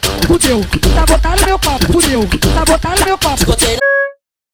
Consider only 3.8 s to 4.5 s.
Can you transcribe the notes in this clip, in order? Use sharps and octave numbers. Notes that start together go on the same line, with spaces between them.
C#5